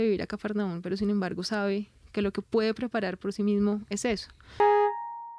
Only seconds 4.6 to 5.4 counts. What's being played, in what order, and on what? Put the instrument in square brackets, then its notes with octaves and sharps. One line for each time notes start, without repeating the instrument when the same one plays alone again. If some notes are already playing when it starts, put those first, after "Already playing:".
Already playing: [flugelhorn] G#4 [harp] G#5 A#5